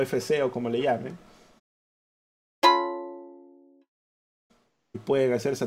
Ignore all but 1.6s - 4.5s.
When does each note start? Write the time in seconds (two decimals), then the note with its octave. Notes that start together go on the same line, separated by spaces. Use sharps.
2.63 C#4 F4 A4 B5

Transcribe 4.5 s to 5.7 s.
y pueden hacer esa